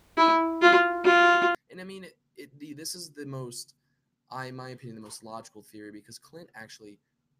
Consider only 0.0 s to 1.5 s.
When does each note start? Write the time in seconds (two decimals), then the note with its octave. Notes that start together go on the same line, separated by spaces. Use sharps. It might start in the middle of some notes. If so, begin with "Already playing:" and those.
0.18 E4
0.62 F4
1.05 F4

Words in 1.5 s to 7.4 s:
And I mean, it, it, the, this is the most, I, in my opinion, the most logical theory because Clint actually